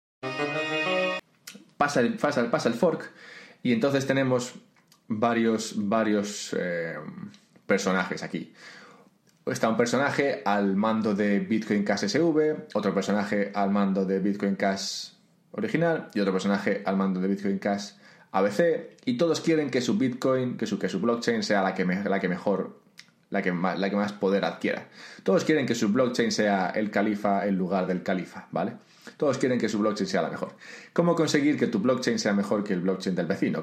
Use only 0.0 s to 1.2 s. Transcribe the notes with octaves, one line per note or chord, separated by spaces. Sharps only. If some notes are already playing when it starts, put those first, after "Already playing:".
C3 D#4
D3
D#3 D#4
D#3
F#3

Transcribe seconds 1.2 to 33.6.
pasa el, pasa, pasa el fork y entonces tenemos varios, varios eh, personajes aquí. Está un personaje al mando de Bitcoin Cash SV, otro personaje al mando de Bitcoin Cash original y otro personaje al mando de Bitcoin Cash ABC y todos quieren que su Bitcoin, que su, que su blockchain sea la que, la que mejor, la que, más, la que más poder adquiera. Todos quieren que su blockchain sea el califa en lugar del califa, ¿vale? Todos quieren que su blockchain sea la mejor. ¿Cómo conseguir que tu blockchain sea mejor que el blockchain del vecino?